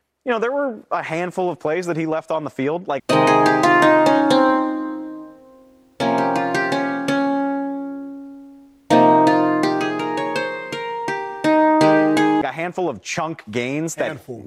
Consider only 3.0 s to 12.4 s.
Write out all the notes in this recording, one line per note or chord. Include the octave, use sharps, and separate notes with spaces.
C3 D#3 G#3 D#5
G#4
G4
F4
D#4
C#4
C4
C3 F3 A#3 C#4
G4
F4
G4
C#4
C#4
C3 F3 A#3 D#4
F4
G4
G#4
A#4
C#5
C5
A#4
G4
D#4
D#3 G#3 G4
G#4